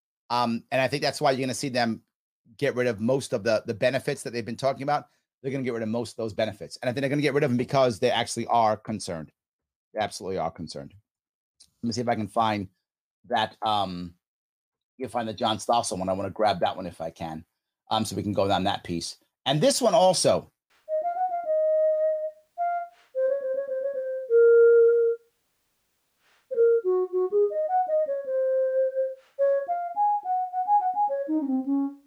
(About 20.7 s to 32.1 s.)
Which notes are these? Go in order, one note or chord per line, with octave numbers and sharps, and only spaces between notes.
D#5
F5
F#5
F5
D#5
F5
C5
C#5
C5
C#5
C5
C#5
C5
A#4
C5
A#4
F#4
F#4
G#4
D#5
F#5
D#5
C#5
C5
C#5
F5
G#5
F#5
F#5
G#5
F#5
G#5
C#5
D#4
C#4
C4
C#4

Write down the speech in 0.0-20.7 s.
Um, and I think that's why you're going to see them get rid of most of the the benefits that they've been talking about. they're going to get rid of most of those benefits. And I think they're going to get rid of them because they actually are concerned. They absolutely are concerned. Let me see if I can find that. Um, you find the John Stossel one. I want to grab that one if I can, um, so we can go down that piece. And this one also